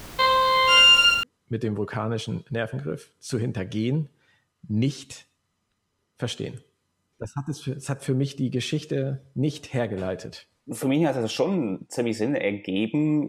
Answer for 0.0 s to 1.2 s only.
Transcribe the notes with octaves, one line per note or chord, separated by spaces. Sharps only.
C5
F6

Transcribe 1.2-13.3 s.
mit dem vulkanischen Nervengriff zu hintergehen, nicht verstehen. Das hat, es für, das hat für mich die Geschichte nicht hergeleitet. Für mich hat das schon ziemlich Sinn ergeben.